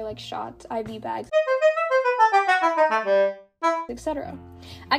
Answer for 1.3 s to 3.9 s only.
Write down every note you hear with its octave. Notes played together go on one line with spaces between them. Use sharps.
D#5
C5
D#5
E5
C5
B4
A4
G4
F#4
E4
D#4
A3
G3
E4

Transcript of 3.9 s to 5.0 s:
etc. I